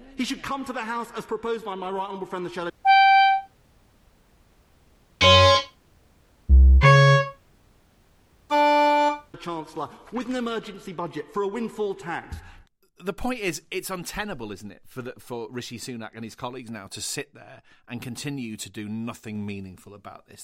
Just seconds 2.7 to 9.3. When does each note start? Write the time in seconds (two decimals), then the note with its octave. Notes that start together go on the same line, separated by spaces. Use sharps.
2.85 G5
5.22 F#2 C#4 C#5 C6 C#7
6.49 C2
6.82 C#3 C#5
8.51 D4 D6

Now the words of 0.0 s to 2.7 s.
He should come to the House, as proposed by my right honourable friend, the Shadow